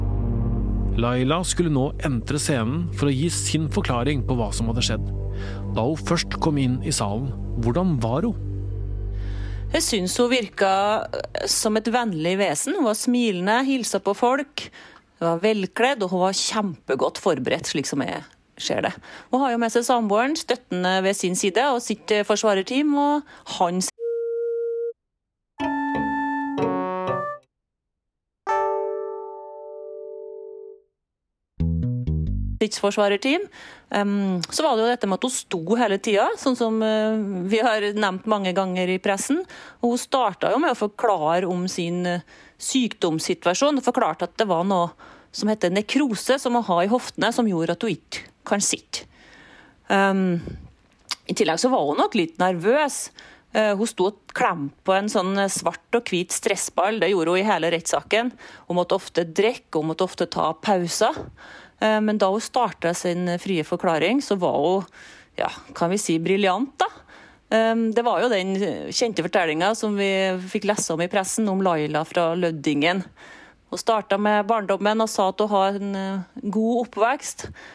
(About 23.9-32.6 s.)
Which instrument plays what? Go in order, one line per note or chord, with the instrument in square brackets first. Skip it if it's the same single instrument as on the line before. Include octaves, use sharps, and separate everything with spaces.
[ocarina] A#4
[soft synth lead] C#4 [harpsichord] D#4 E4 [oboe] A5
[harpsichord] D2
[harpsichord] D3 A#3 [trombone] F#3
[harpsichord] C3 [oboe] D5
[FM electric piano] G4 A4 D5
[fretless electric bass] E2
B2
D#2
G1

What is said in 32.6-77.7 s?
sitt forsvarerteam. Um, så var det jo dette med at hun sto hele tida, sånn som uh, vi har nevnt mange ganger i pressen. Og hun starta jo med å forklare om sin uh, sykdomssituasjon. og Forklarte at det var noe som heter nekrose, som hun har i hoftene, som gjorde at hun ikke kan sitte. Um, I tillegg så var hun nok litt nervøs. Uh, hun sto og klemte på en sånn svart og hvit stressball, det gjorde hun i hele rettssaken. Hun måtte ofte drikke, hun måtte ofte ta pauser. Eh, men da hun starta sin frie forklaring, så var hun ja, kan vi si briljant, da. Eh, det var jo den kjente fortellinga som vi fikk lese om i pressen, om Laila fra Løddingen. Hun starta med barndommen og sa at hun har en eh, god oppvekst.